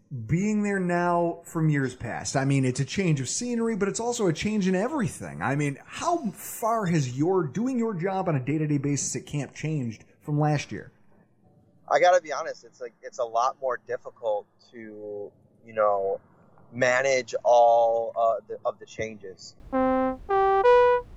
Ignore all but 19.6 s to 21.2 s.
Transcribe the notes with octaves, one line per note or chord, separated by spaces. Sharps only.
C4
G4
B4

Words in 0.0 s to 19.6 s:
being there now from years past? I mean, it's a change of scenery, but it's also a change in everything. I mean, how far has your doing your job on a day-to-day basis at camp changed from last year? I got to be honest. It's like it's a lot more difficult to you know manage all uh, the, of the changes.